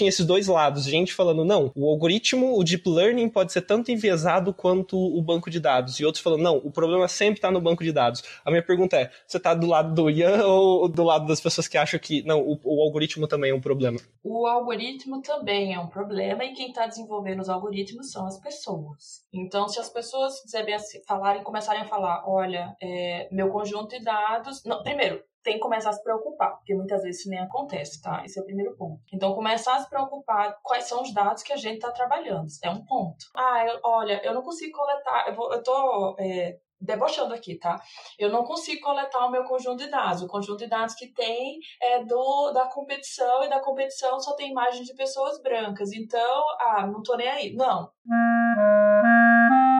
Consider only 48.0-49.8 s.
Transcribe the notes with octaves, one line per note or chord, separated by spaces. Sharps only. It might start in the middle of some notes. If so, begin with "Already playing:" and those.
A#3
G#3
A#3
C4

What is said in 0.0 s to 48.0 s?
tinha esses dois lados, gente falando, não, o algoritmo, o deep learning pode ser tanto enviesado quanto o banco de dados. E outros falando, não, o problema sempre está no banco de dados. A minha pergunta é, você está do lado do Ian ou do lado das pessoas que acham que, não, o, o algoritmo também é um problema? O algoritmo também é um problema e quem está desenvolvendo os algoritmos são as pessoas. Então, se as pessoas assim, falarem, começarem a falar, olha, é, meu conjunto de dados. Não, primeiro, tem que começar a se preocupar, porque muitas vezes isso nem acontece, tá? Esse é o primeiro ponto. Então, começar a se preocupar quais são os dados que a gente está trabalhando. É um ponto. Ah, eu, olha, eu não consigo coletar, eu, vou, eu tô é, debochando aqui, tá? Eu não consigo coletar o meu conjunto de dados. O conjunto de dados que tem é do da competição e da competição só tem imagens de pessoas brancas. Então, ah, não tô nem aí. Não,